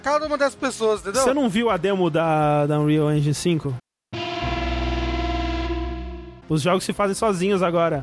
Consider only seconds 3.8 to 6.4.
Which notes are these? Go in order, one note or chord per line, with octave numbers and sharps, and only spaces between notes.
E4 F4
B1